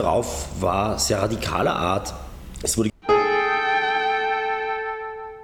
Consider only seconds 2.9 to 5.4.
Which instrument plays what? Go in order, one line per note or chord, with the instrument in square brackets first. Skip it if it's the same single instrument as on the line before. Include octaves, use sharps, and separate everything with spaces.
[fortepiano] G#4 [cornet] A4 [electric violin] G5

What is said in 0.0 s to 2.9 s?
darauf war sehr radikaler Art. Es wurde